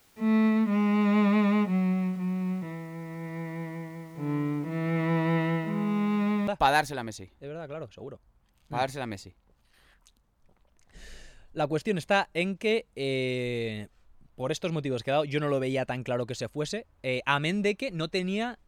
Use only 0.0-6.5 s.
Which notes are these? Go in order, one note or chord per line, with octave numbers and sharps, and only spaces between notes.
A3
G#3
F#3
F#3
E3
D3
E3
G#3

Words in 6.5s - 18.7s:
Para dársela a Messi. de verdad, claro, seguro. Para dársela a Messi. La cuestión está en que, eh, por estos motivos que he dado, yo no lo veía tan claro que se fuese. Eh, amén de que no tenía.